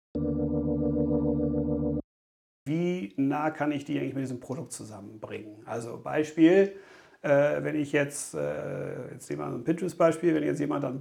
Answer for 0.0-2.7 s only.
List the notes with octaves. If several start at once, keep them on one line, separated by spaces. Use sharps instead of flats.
D#2 D3 A#3 B3 D4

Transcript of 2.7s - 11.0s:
wie nah kann ich die eigentlich mit diesem Produkt zusammenbringen. Also Beispiel, äh, wenn ich jetzt, äh, jetzt nehmen wir ein Pinterest-Beispiel, wenn jetzt jemand ein